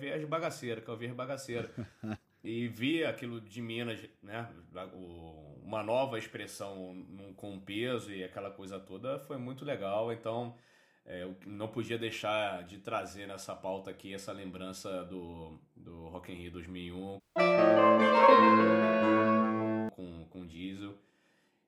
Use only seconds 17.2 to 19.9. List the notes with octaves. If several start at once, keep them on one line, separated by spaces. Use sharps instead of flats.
F3 D5 E5
A2 C#5 D#5
A3 C5 D5
A3 C5 D5
A#4 C5
A3 C#5
A#4 C5
A2 A#4 C5
F3 B4 C#5
A3
A2
A3
A2
A3